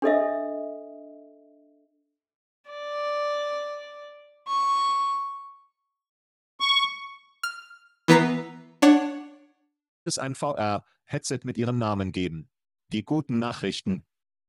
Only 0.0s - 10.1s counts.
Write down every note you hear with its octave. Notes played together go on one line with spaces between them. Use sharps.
D4 A4 D#5 E5
D5
C#6
C#6
F6
E3 B3 B4 A#5 C7
D4 C#5 F#5 D6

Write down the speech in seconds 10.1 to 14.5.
es ein VR-Headset mit Ihrem Namen geben. Die guten Nachrichten.